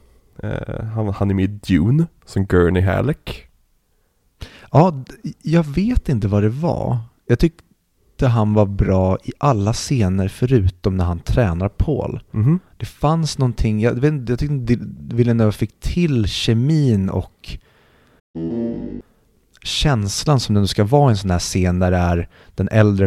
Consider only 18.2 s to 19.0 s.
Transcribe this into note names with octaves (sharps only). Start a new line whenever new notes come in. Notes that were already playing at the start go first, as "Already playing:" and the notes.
E2
A#2
G1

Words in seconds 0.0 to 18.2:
Eh, han, han är med i Dune som Gurney Halleck. Ja, jag vet inte vad det var. Jag tyckte han var bra i alla scener förutom när han tränar Paul. Mhm. Det fanns någonting, jag, vet, jag tyckte Villeneuve fick till kemin och